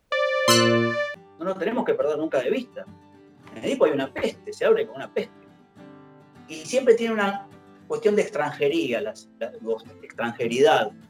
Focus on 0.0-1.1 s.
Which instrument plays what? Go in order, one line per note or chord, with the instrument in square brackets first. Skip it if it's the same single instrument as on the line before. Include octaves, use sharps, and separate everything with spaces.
[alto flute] C5 [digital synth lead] D5
[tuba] A#2 [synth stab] C6 E6 F#6